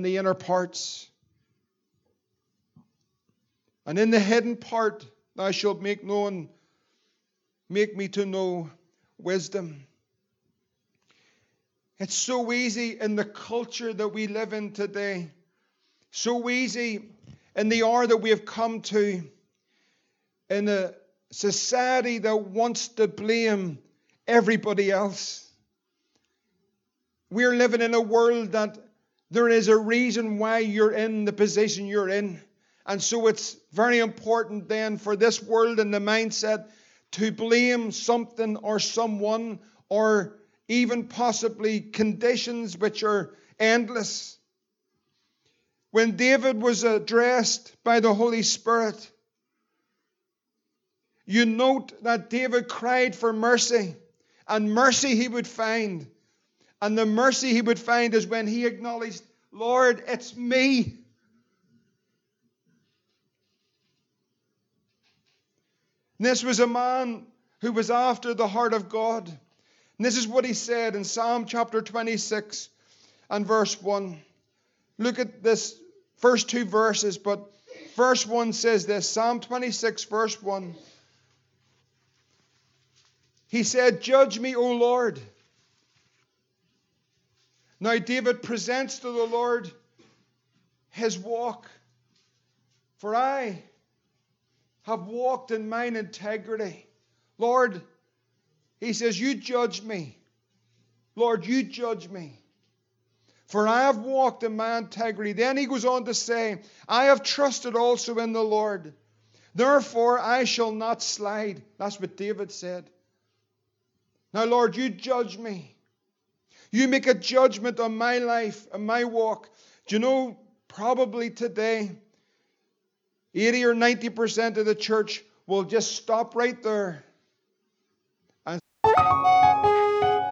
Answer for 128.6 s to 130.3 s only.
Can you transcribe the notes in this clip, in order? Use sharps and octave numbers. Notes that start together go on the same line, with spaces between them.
A4 A5
F#5
D#6
F#5
C#6
F#5
G#5
G#4 G#5
F#5